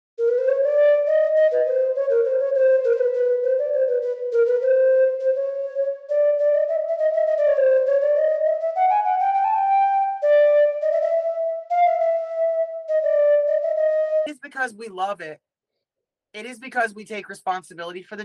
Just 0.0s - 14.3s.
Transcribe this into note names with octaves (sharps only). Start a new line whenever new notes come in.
A#4
B4
C5
C#5
D5
D#5
D#5
B4
C5
C#5
A#4
C5
C#5
C5
A#4
C5
B4
B4
C5
D5
C5
B4
B4
A#4
B4
C5
C5
C#5
D5
D5
D#5
E5
E5
D#5
E5
D#5
D5
C#5
C5
C#5
D5
D#5
E5
E5
F#5
G#5
F#5
G5
G5
A5
G5
D5
D#5
E5
E5
F5
E5
E5
D#5
D5
D#5
E5
D#5